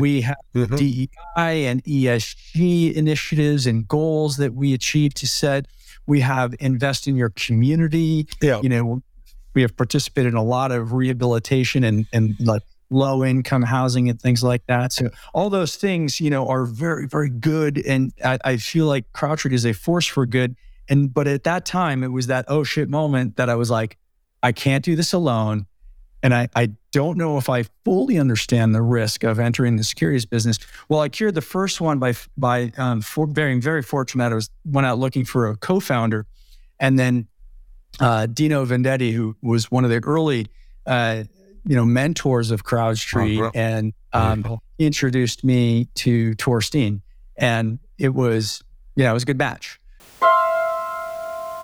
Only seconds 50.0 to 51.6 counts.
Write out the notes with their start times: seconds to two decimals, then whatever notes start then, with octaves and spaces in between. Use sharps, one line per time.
50.22 E5 F5 C6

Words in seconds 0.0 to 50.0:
We have mm-hmm. DEI and ESG initiatives and goals that we achieve to set. We have invest in your community. Yeah. You know, we have participated in a lot of rehabilitation and, and like low income housing and things like that. So all those things, you know, are very, very good. And I, I feel like CrowdStreet is a force for good. And but at that time, it was that oh shit moment that I was like, I can't do this alone. And I, I don't know if I fully understand the risk of entering the securities business. Well, I cured the first one by by um, for being very fortunate. I was went out looking for a co-founder, and then uh, Dino Vendetti, who was one of the early uh, you know mentors of CrowdStreet, oh, and um, introduced me to Tore Steen, and it was yeah, it was a good match.